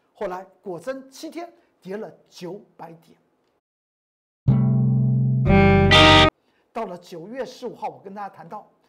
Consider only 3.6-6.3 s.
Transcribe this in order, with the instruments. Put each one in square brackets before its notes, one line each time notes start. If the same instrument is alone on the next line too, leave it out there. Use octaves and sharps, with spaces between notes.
[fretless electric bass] C3 G3 A3
[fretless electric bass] F#1 E3 [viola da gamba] G3
[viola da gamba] D#4 [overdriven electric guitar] G4 A#4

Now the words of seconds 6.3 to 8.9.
到了九月十五号，我跟大家谈到